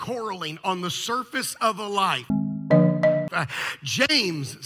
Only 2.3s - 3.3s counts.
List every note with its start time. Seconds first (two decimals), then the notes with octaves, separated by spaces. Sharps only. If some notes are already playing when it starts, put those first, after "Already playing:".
Already playing: D#3 G#3 C4
2.70 D3 F3 A#3 D4 D#5
3.03 D#5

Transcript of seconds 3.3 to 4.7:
uh, James